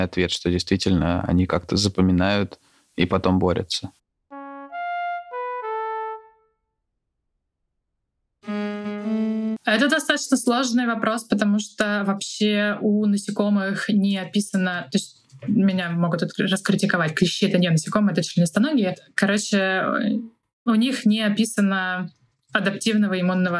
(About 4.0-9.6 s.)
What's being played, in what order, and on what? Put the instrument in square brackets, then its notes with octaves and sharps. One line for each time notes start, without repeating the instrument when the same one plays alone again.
[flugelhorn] C#4
F5
B4
A4
[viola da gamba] G#3
A3